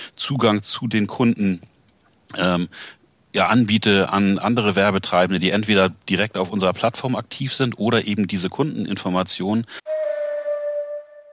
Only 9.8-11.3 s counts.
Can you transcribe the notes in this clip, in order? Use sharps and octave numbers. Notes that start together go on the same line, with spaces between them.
D#5
D5